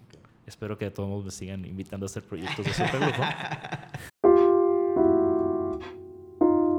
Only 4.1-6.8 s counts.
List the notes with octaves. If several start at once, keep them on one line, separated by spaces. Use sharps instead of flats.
F4 G4
E4 F#4
D#4 F4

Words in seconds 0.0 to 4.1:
Espero que todos me sigan invitando a hacer proyectos de super lujo.